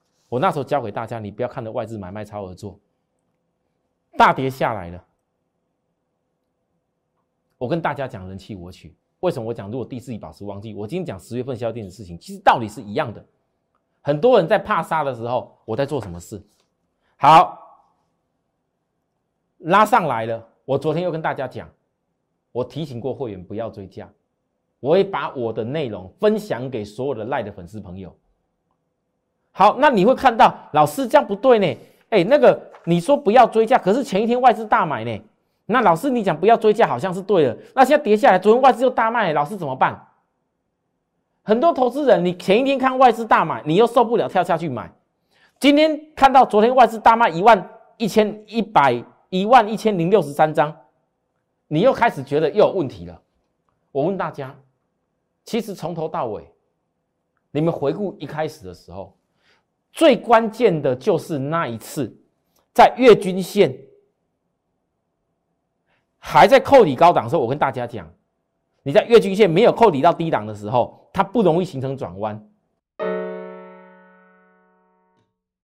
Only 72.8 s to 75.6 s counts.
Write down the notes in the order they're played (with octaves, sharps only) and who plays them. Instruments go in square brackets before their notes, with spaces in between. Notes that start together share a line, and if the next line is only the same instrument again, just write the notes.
[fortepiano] F#3 A4 D#5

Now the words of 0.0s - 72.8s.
我那时候教给大家，你不要看着外资买卖超而做。大跌下来了，我跟大家讲人气我取，为什么我讲如果第四季保持旺季？我今天讲十月份销店的事情，其实道理是一样的。很多人在怕杀的时候，我在做什么事？好，拉上来了。我昨天又跟大家讲，我提醒过会员不要追加，我会把我的内容分享给所有的赖的粉丝朋友。好，那你会看到老师这样不对呢？哎，那个你说不要追加，可是前一天外资大买呢。那老师你讲不要追加，好像是对的。那现在跌下来，昨天外资又大卖，老师怎么办？很多投资人，你前一天看外资大买，你又受不了跳下去买。今天看到昨天外资大卖一万一千一百一万一千零六十三张，你又开始觉得又有问题了。我问大家，其实从头到尾，你们回顾一开始的时候，最关键的就是那一次在月均线。还在扣底高档的时候，我跟大家讲，你在月均线没有扣底到低档的时候，它不容易形成转弯。